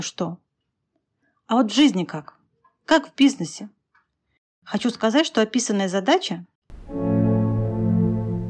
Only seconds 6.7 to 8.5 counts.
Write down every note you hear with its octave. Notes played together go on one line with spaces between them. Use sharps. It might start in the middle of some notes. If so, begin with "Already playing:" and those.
A2 F3 A3 C#4
A2 F3 A3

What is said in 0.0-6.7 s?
что. А вот в жизни как? Как в бизнесе? Хочу сказать, что описанная задача